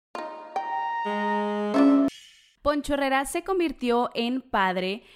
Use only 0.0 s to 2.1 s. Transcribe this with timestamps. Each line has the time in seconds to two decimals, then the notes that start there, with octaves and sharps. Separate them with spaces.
0.15 D#4 F4
0.56 G5 A#5
1.06 G#3
1.74 C#4 D4 F4 C5 E5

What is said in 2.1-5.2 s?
Poncho Herrera se convirtió en padre.